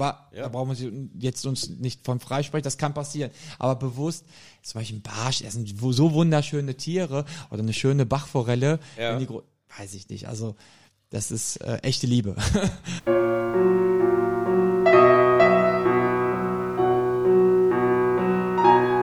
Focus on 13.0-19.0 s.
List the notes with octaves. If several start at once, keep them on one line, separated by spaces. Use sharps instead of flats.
A#2 C#5
F#3
A#2
F#3
E5
B2 D#5
F#3 E5
B2
F#3
B2 F#5
F#3
B2
F#3
A#5
B2 G#5